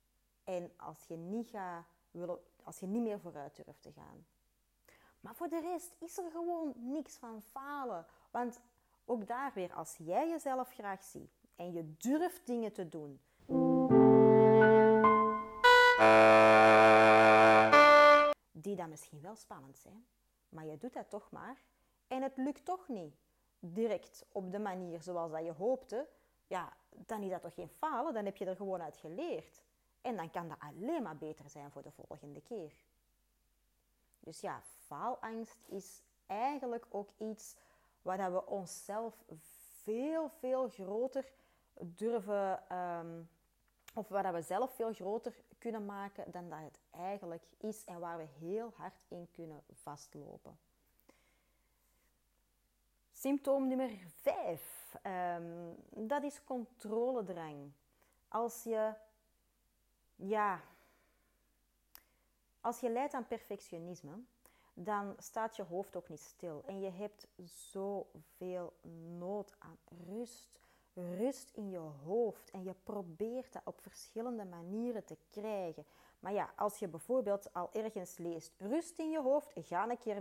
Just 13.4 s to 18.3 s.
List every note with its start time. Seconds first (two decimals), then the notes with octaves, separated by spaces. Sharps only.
13.50 E3 C4
13.89 C3 A3 G4
14.61 F#6
15.04 C6
15.64 B4
16.00 A2
17.73 D4